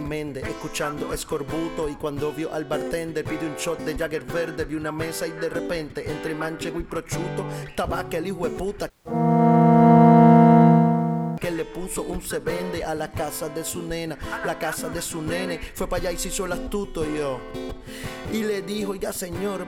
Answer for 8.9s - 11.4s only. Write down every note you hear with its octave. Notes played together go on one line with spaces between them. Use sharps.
E3 A#3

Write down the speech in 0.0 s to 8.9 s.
Mende escuchando escorbuto. Y cuando vio al bartender pide un shot de Jagger verde. Vi una mesa y de repente entre manchego y prochuto estaba aquel hijo de puta